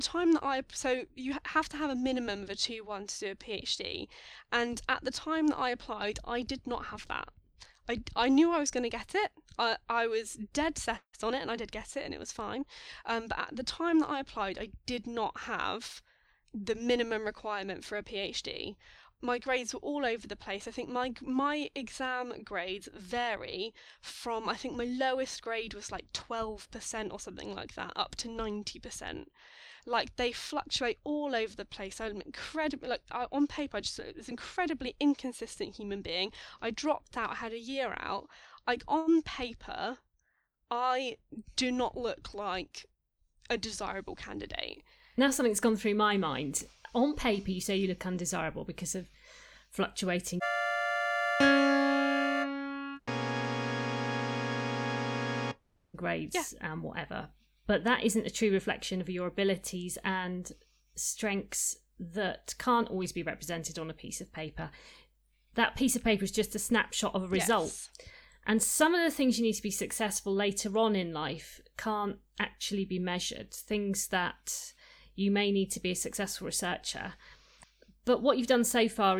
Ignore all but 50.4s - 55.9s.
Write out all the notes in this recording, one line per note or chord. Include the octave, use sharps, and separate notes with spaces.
D5 F5
C#4 G#6
B2 A#3 C#4 G#4